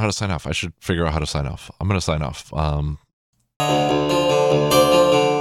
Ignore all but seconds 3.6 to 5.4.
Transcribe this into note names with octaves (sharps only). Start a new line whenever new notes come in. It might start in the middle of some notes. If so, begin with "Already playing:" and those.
Already playing: D3 C#5 D#5
D2
D2
F3
D3
D2
D2 C5 D5
F3
D3